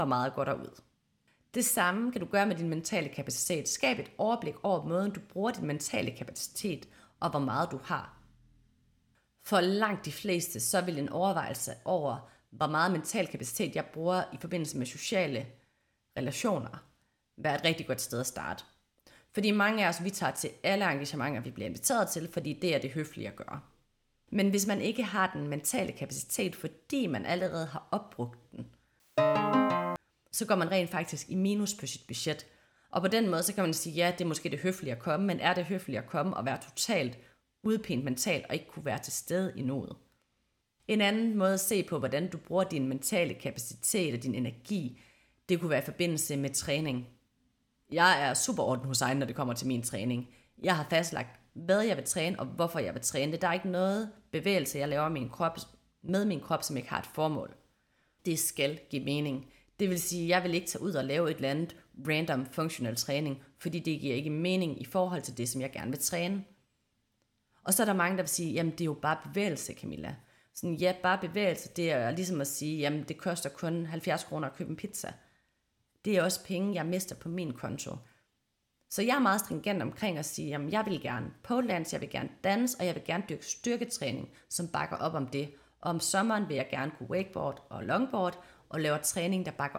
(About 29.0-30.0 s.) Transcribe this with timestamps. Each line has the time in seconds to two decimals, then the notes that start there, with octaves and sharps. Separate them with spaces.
29.18 D3 D#5
29.35 G#3
29.53 C4
29.70 F3